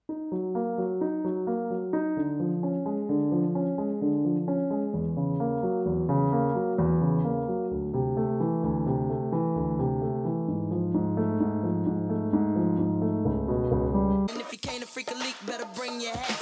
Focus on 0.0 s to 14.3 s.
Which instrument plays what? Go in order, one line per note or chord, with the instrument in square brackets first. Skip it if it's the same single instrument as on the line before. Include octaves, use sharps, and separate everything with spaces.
[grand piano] D#4
F#3
A#3
F#3
D#4
F#3
A#3
F#3
D#4
D3
F3
C#4
G#3
D3
F3
C#4
G#3
D3
F3
C#4
G#3
E2
C#3
A#3
F#3
E2
C#3
A#3
F#3
E2
C#3
A#3
F#3
D2
C3
A3
E3
D2
C3
A3
E3
D2
C3
A3
E3
G#2
F3
G#2
A3
G#2
F3
G#2
A3
G#2
F3
G#2
A3
C#2
B2
C#2
G3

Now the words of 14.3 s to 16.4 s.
And if you can't a freak a leak, better bring your hat.